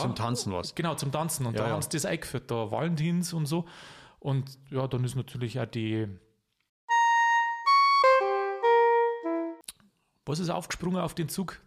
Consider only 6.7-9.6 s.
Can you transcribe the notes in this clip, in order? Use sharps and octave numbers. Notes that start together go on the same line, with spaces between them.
A#5
C#6
C5
G4
A#4
E4